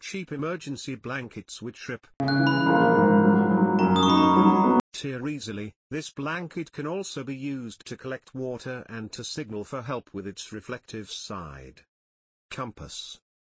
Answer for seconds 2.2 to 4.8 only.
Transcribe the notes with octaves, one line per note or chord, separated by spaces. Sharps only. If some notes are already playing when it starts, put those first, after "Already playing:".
Already playing: C#3
F#6
E3
B5
A#1
G#2
F#3
F#3
F#2 A#5
D#6
C#6
D#4 B5
A#5
F#3
B3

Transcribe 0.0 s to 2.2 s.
cheap emergency blankets which rip,